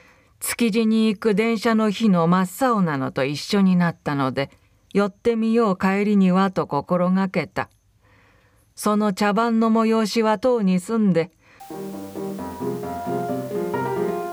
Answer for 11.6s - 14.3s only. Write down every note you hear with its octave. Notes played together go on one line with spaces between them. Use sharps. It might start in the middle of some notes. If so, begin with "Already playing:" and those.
Already playing: G5
D#3 G3
G2
D#3 G3
F2
C3 F3 G#3
F2 F5
C3 F3 G#3 F5
C3 D5
F3 G#3
C3 A#4
G4
F3 G#3 G4
F4